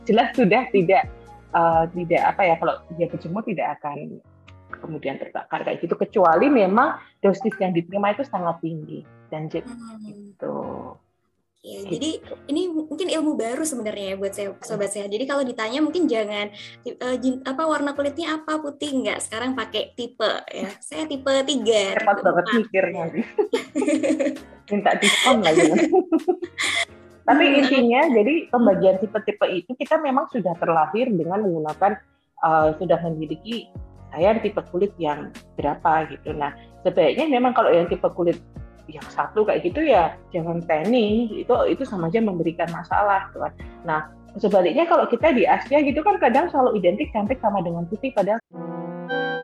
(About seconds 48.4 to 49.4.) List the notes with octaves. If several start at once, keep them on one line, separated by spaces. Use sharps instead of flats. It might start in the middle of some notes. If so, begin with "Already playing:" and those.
E3 F3 B3
E3 B3 C#4 B4 G5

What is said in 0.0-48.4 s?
Jelas sudah tidak uh, tidak apa ya kalau dia berjemur tidak akan kemudian terbakar kayak gitu kecuali memang dosis yang diterima itu sangat tinggi dan jadi hmm. gitu. Ya, jadi ini mungkin ilmu baru sebenarnya ya buat saya sobat saya. Jadi kalau ditanya mungkin jangan uh, apa warna kulitnya apa putih enggak. Sekarang pakai tipe ya. Saya tipe tiga. Cepat banget mikirnya. Minta diskon lagi. Tapi hmm. intinya jadi pembagian tipe-tipe itu kita memang sudah terlahir dengan menggunakan uh, sudah memiliki saya tipe kulit yang berapa gitu. Nah, sebaiknya memang kalau yang tipe kulit yang satu kayak gitu ya jangan tanning itu itu sama aja memberikan masalah tuh kan. Nah sebaliknya kalau kita di Asia gitu kan kadang selalu identik cantik sama dengan putih padahal